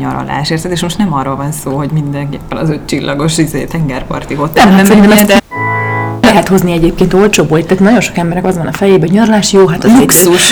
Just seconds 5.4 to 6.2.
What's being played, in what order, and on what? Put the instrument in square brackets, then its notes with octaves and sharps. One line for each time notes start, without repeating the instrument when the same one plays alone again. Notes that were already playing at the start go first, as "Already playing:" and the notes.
[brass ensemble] A2 C#3 E3 [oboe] B5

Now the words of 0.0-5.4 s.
nyaralás, érted? És most nem arról van szó, hogy mindenképpen az öt csillagos izé, tengerparti ott. Nem, hát ezt de...